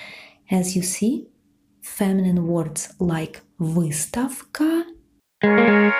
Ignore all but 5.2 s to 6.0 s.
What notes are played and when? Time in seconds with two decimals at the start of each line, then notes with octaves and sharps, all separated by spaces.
5.43 G#3 C#4 F4 A#4 C#5
5.58 A#3
5.68 G#3